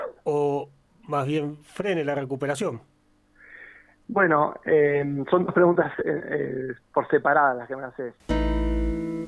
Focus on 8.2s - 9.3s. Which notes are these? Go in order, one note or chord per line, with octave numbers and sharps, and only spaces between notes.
A1 E3 A3 D#4